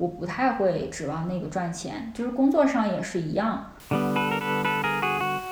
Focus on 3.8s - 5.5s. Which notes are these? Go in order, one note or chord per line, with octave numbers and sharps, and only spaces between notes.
D3 G3 B3
A4 B4
A#4
A4 B4
A4 B4
G#4 A#4
F#4 G#4
F#4